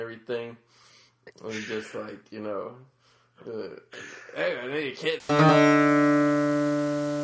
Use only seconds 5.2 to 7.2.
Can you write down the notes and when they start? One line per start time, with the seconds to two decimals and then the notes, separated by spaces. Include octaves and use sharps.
5.29 D3
5.39 D#3
5.49 D3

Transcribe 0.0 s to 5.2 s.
everything. And he's just like, you know, uh, hey, I need a kid